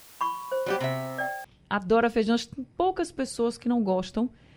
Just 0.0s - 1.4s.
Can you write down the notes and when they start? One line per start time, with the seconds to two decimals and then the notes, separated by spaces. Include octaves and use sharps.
0.21 B5 C#6
0.52 C5
0.66 F#3 G3 G4
0.80 C3 E5
1.18 D5 G5